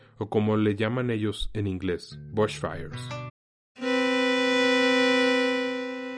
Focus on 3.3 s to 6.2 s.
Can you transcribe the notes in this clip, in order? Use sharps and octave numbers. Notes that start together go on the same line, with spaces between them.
C4 B4